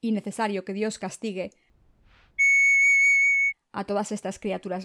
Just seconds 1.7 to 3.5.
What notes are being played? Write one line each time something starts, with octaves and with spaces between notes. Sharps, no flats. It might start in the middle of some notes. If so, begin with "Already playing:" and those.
C#7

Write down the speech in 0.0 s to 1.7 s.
y necesario que Dios castigue